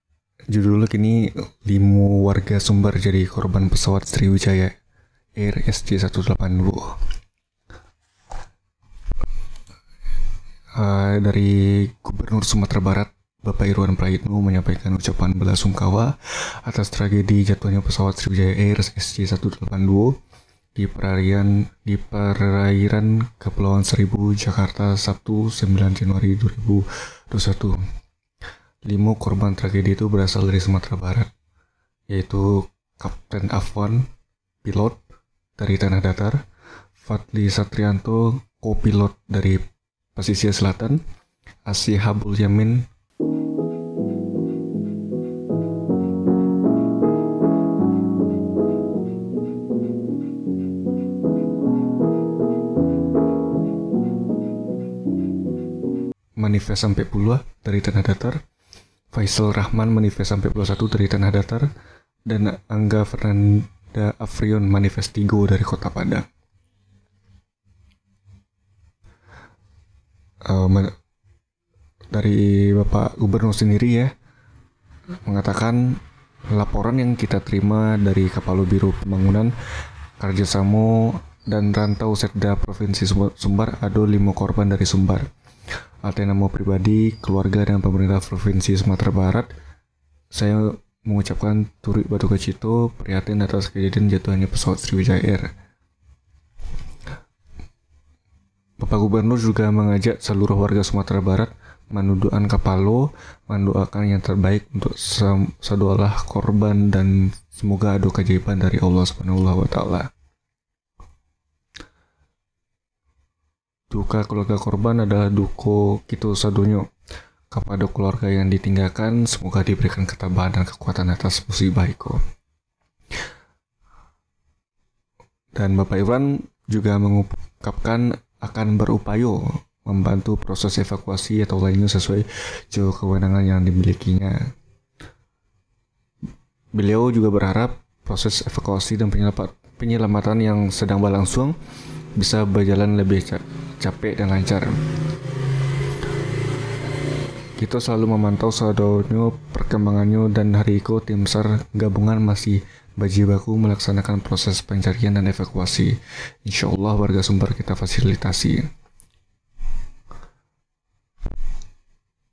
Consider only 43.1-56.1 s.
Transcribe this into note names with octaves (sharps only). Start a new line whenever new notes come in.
D#3 A#3 C#4
E3 B3 E4 G#4
G#2 F#3 B3 E4 G#4
E3 A#3 C#4 F#4
G#2 E3 G#3
E3 B3 F#4
G#2 E3 G#3
F#2 C#3 F#3 A#3
C#3 F#3 A#3 C#4
A#2 G#3 C#4 E4
D#3 A#3 E4 G#4
E3 G#3 C#4 E4 G#4
G#2 F#3 C#4
F#2 D#3 G#3
D#3 G#3 B3 E4 G#4
A#2 F#3 A#3
B2 A#3 D#4 G#4
A#2 G#3 B3 F#4
D#3 A#3 C#4
F#2 C#3 F#3 A#3
C#3 F#3 B3
C#3 E3 G#3 B3 D#4
B2 G#3 C#4
E3 A#3 E4 G#4
B2 A#3 E4 G#4
E2 C#3 E3 B3
E3 A#3 C#4 E4 G#4
C#3 E3 G#3 C#4
A#2 F#3 B3
A#2 G#3 B3 D#4
B2 F#3 B3
F#2 D#3 F#3 C#4 E4
E3 B3 F#4
B2 A#3 C#4 F#4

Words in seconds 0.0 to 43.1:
judulnya kini lima warga Sumbar jadi korban pesawat Sriwijaya Air SJ182. Uh, dari Gubernur Sumatera Barat Bapak Irwan Prayitno menyampaikan ucapan belasungkawa atas tragedi jatuhnya pesawat Sriwijaya Air SJ182 di perairan di perairan Kepulauan Seribu Jakarta Sabtu 9 Januari 2021. Lima korban tragedi itu berasal dari Sumatera Barat, yaitu Kapten Afwan, pilot dari Tanah Datar, Fadli Satrianto, kopilot dari pesisir selatan, Asih Habul Yamin